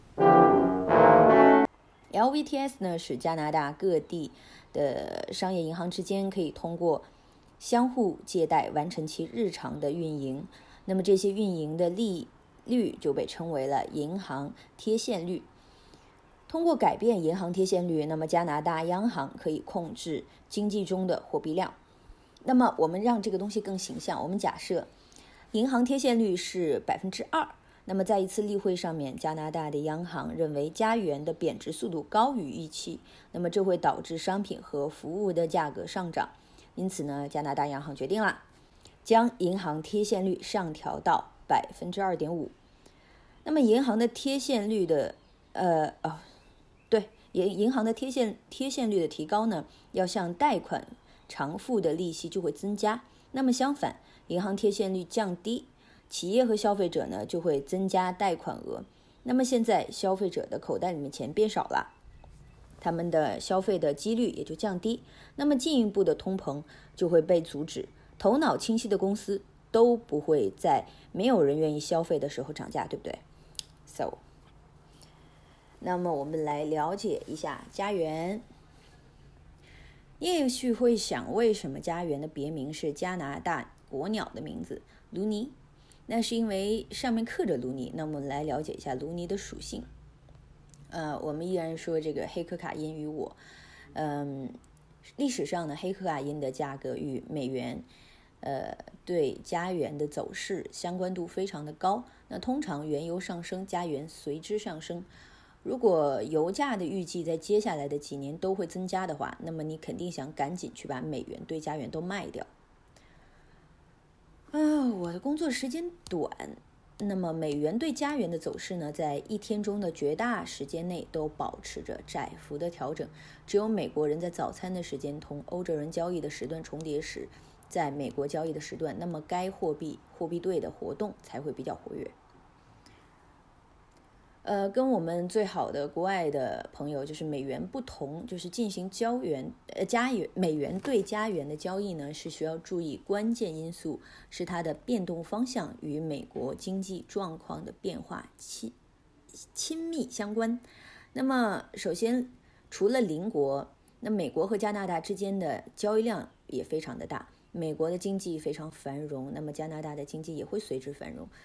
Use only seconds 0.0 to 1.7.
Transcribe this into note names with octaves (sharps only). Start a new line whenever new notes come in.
D3 E3 F3 B3 G4
F#2
D#2 A#2 E3 F3 A3 A#3
A3 C#4 D#4 F#4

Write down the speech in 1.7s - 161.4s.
LVTS 呢，是加拿大各地 的商业银行之间可以通过相互借贷完成其日常的运营。那么这些运营的利率就被称为了银行贴现率。通过改变银行贴现率，那么加拿大央行可以控制经济中的货币量。那么我们让这个东西更形象，我们假设银行贴现率是百分之二。那么在一次例会上面，加拿大的央行认为加元的贬值速度高于预期，那么这会导致商品和服务的价格上涨。因此呢，加拿大央行决定了。将银行贴现率上调到百分之二点五，那么银行的贴现率的，呃哦，对，银银行的贴现贴现率的提高呢，要向贷款偿付的利息就会增加。那么相反，银行贴现率降低，企业和消费者呢就会增加贷款额。那么现在消费者的口袋里面钱变少了，他们的消费的几率也就降低，那么进一步的通膨就会被阻止。头脑清晰的公司都不会在没有人愿意消费的时候涨价，对不对？So，那么我们来了解一下家园。也许会想，为什么家园的别名是加拿大国鸟的名字卢尼？那是因为上面刻着卢尼。那我们来了解一下卢尼的属性。呃，我们依然说这个黑可卡因与我，嗯，历史上呢，黑可卡因的价格与美元。呃，对加元的走势相关度非常的高。那通常原油上升，加元随之上升。如果油价的预计在接下来的几年都会增加的话，那么你肯定想赶紧去把美元对加元都卖掉。啊，我的工作时间短，那么美元对加元的走势呢，在一天中的绝大时间内都保持着窄幅的调整。只有美国人在早餐的时间同欧洲人交易的时段重叠时。在美国交易的时段，那么该货币货币对的活动才会比较活跃。呃，跟我们最好的国外的朋友就是美元不同，就是进行交元呃加元美元对加元的交易呢，是需要注意关键因素是它的变动方向与美国经济状况的变化亲亲密相关。那么，首先除了邻国，那美国和加拿大之间的交易量也非常的大。美国的经济非常繁荣，那么加拿大的经济也会随之繁荣。